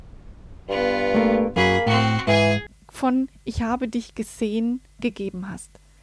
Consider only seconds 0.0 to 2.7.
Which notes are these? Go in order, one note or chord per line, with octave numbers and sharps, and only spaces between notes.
G2 B3 F4
A3 A#3
F#2 F#3 A#3 G#4 B5
A2 C4 F#4
G#2 E3 G#4 G#5